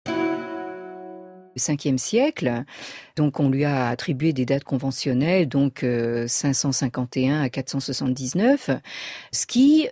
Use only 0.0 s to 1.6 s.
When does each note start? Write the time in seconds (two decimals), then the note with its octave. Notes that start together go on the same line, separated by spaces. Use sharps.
0.06 F#3 E4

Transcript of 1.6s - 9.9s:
5e siècle. Donc on lui a attribué des dates conventionnelles, donc 551 euh, à 479, ce qui,